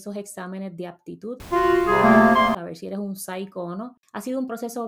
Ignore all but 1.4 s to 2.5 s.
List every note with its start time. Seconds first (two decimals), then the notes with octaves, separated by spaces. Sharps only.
1.52 F4 F#4
1.87 C3 G3 G#4
2.03 A3 A#3
2.23 C3
2.35 C6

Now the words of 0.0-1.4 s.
esos exámenes de aptitud,